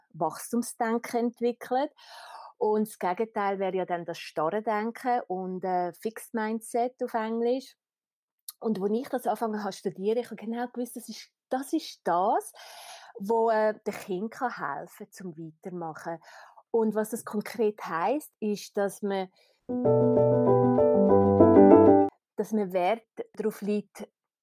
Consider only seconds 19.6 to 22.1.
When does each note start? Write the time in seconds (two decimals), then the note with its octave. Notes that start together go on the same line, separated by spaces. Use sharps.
19.69 B3
19.84 B2 A4 D5
20.00 B3
20.16 B2 A4 D5
20.32 B3
20.46 B2 G4 B4
20.63 B3
20.78 B3 A4 D5
20.94 G3
21.09 G2 G4 B4
21.24 G2
21.39 B3 E4 A4
21.55 G3 D4 G4
21.71 G2 E4 A4
21.86 D4 G4